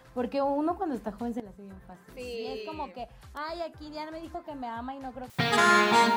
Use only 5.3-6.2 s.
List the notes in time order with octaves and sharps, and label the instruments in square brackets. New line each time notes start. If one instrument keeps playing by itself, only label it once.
[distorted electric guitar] A#3
[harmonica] G#4
[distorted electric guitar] G#3 [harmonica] F4
[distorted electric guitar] A#3 [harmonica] A#4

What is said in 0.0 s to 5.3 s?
porque uno cuando está joven se le hace bien fácil. Sí. Y es como que, ay, aquí Diana me dijo que me ama y no creo